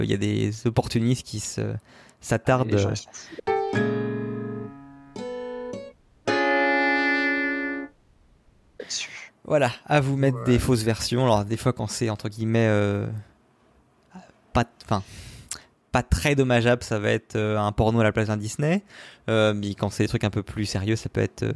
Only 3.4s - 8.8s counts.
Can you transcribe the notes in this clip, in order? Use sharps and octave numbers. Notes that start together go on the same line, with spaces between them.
G4 A4
A#2 C#3 G#3 A3 G#6
B3 A4
C#5
C#4 D4 F4 G#4